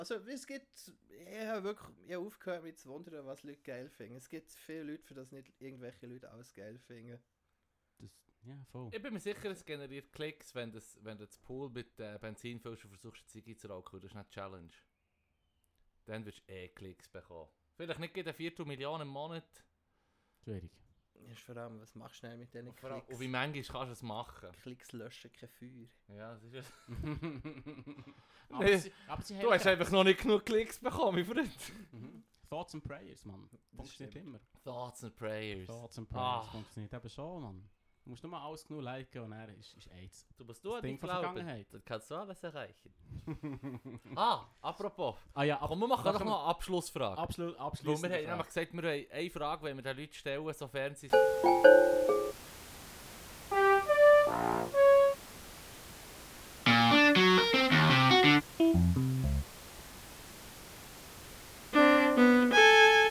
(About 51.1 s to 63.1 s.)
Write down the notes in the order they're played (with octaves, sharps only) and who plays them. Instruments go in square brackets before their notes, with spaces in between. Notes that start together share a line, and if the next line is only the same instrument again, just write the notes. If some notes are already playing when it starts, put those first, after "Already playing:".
[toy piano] A4 C5 G#5
F4 G5 G#5
D#4 A4 C5 C#5
G#4
[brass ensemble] G4
D5
A#1
C#5
[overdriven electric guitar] A#2
D4
F#3
A#4
C4
D#2
C3
F#4
D3
[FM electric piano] E4
F2
C3
C#2
[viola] C4 D4
B3
A4 G#5